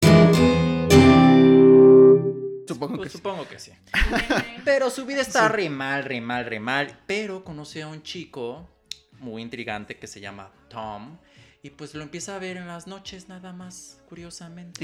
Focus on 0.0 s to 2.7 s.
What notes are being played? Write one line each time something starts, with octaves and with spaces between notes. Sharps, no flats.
E3 F3 G#3 D4 E4 A#4
E2 B3 C5
C3 E3 C4 D4 G4 D5